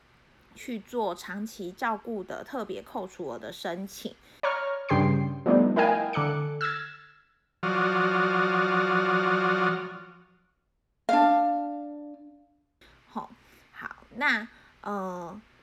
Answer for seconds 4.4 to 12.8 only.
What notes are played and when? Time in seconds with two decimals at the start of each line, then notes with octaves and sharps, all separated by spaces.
4.43 C#5 A#5 C#6 F6
4.89 G2 C#3 G4 G5 C6 C7
5.46 F3 G3 A3 B3 D4 D#4
5.76 E4 A#4 D#5 F5 G5 G#5
6.13 D3 A4 D6 F#6 C#7
6.61 E6 F6 G#6 A6
7.63 F3 F#3 F#4 D5 D#6 F6
11.09 D4 F5